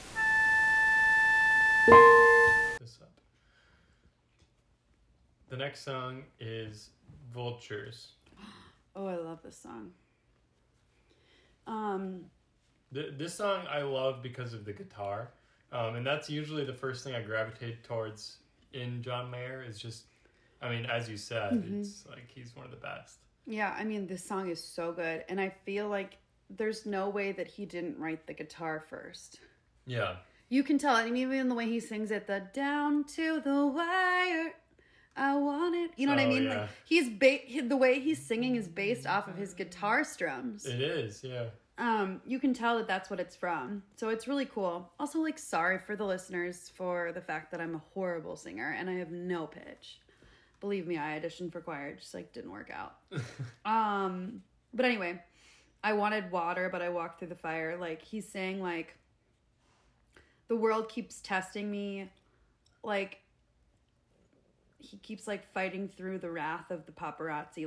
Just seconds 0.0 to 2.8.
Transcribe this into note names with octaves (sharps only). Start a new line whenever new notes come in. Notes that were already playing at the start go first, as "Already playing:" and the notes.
A5
A#4 C6